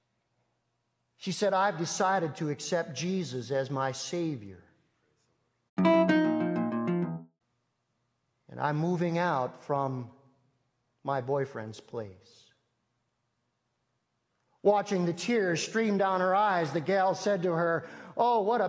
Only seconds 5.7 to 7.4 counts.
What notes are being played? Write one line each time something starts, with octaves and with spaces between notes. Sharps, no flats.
F#2
E4
F#2
F3 D#4
A#2
F3
A#2
A#2
F3
E2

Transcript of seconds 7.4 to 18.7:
And I'm moving out from my boyfriend's place. Watching the tears stream down her eyes, the gal said to her, Oh, what a